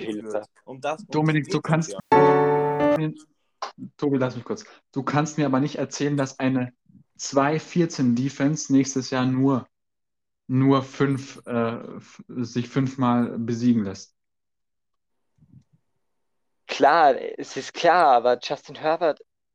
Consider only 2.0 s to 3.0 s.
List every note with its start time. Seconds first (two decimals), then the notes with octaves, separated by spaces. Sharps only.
2.12 D3 F#3 C#4 A4 A5
2.80 D4